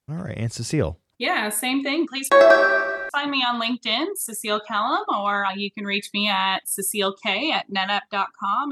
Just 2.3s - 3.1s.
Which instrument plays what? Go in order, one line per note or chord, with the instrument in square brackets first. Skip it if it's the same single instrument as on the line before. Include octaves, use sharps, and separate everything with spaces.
[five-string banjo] C#5
E5
G4